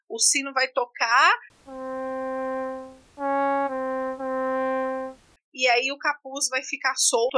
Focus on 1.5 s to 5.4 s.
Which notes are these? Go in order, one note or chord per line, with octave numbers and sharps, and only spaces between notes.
C4
C#4
C4
C4